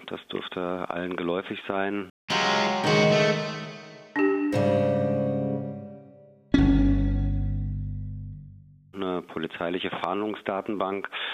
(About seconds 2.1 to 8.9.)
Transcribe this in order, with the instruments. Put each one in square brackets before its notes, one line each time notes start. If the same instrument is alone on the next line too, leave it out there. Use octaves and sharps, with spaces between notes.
[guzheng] F#3 G4 [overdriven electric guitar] G#3 F4
[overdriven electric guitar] C#2 F#4 [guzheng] D#3 G#3
[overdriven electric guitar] A3
[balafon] D4 G4
[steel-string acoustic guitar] G#2 C#3 G3
[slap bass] G1 C#4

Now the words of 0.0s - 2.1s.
Das dürfte allen geläufig sein.